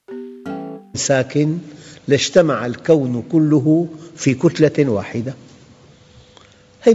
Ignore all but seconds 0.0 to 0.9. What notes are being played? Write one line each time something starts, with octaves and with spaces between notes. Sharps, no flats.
B3 G4
E3 G3 A3 C#4 G5